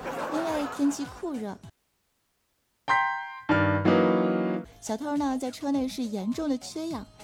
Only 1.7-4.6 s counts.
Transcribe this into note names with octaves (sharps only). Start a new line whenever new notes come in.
G5 A#5 C6 G6 B6
G2 D#3 D5 F6
E3 F#3 A#3 C#4 D#4 B4